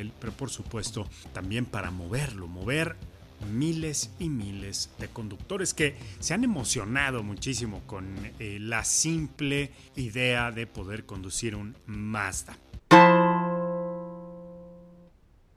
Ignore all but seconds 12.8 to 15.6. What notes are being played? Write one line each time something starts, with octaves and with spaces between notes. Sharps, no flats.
F3 E4 C5 A5